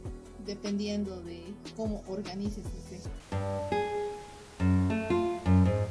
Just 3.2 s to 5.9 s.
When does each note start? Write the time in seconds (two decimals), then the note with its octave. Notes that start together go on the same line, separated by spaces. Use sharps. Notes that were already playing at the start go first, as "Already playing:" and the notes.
3.32 G2
3.72 G#4
4.60 F#2
4.90 A3
5.10 F4
5.46 F#2
5.65 G#2